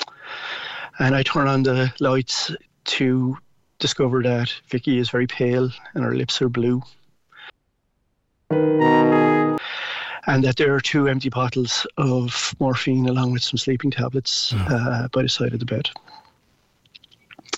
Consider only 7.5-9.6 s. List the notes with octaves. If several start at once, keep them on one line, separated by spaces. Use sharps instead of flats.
D#3 B4
B2 A#5
G#4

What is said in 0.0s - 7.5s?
And I turn on the lights to discover that Vicky is very pale and her lips are blue